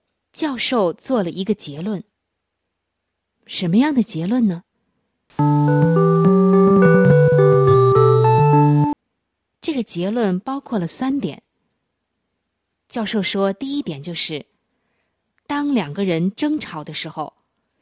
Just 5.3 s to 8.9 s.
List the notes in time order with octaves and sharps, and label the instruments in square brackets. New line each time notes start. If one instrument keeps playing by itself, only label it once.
[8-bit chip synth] D3 [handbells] D4
[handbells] B4
[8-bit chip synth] E3
[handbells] G4
[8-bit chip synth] F#3 [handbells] G4
[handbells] G4
[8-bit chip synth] G3
F#3
[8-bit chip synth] E3 [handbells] B4
[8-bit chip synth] F#3
C#3
[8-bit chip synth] D3 [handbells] B4
[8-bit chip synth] D3
[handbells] G4
[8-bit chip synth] C#3
[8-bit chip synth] A2 [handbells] G4
[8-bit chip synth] B2
[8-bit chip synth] B2 [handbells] A4
[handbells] A5
[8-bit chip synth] D3
[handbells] D4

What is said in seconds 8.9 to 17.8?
这个结论包括了三点。教授说，第一点就是，当两个人争吵的时候，